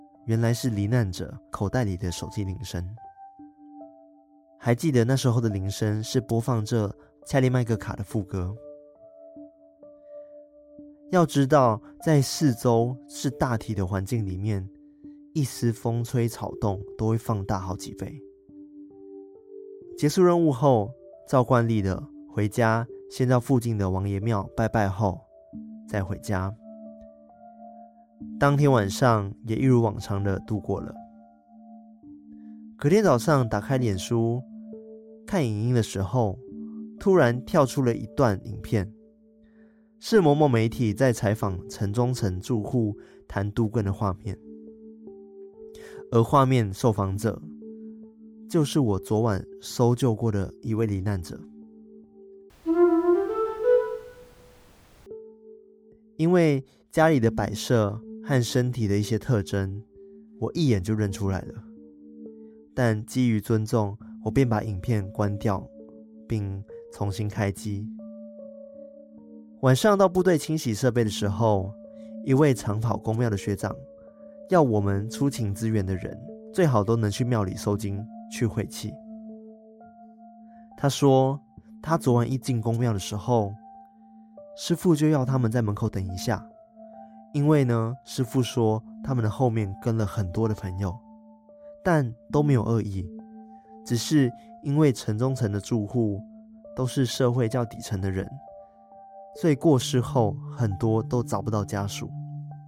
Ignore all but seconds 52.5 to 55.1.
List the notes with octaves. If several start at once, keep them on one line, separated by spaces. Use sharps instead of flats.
E4
F4
E4
F4
G4
A4
A4
B4